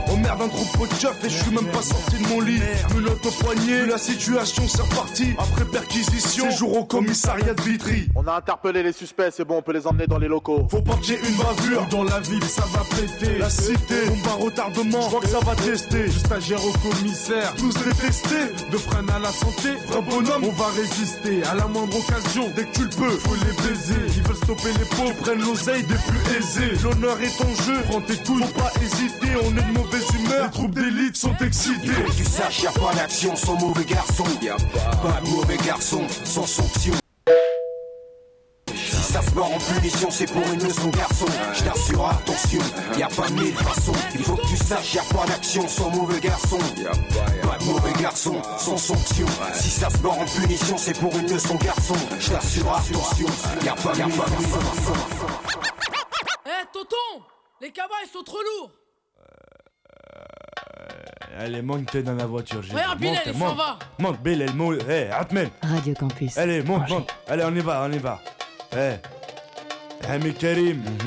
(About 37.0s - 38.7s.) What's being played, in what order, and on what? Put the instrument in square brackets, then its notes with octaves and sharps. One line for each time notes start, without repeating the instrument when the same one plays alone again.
[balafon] B4 E5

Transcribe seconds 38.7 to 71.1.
Si ça se mord en punition, c'est pour une leçon garçon. Je t'assure, attention, y'a pas mille façons. Il faut que tu saches, y'a pas d'action sans mauvais garçon. Pas de mauvais garçon sans sanction. Si ça se mord en punition, c'est pour une leçon garçon. Je t'assure, attention, y'a pas mille façons. Eh, tonton Les cabas, ils sont trop lourds Allez, monte dans la voiture, j'ai Regarde. Bilal, Monte, il s'en monte. va. Monte, Bilal, monte. Eh, Atmen. Radio Campus. Allez, monte, monte. Allez, on y va, on y va. Eh. Eh, mais Karim,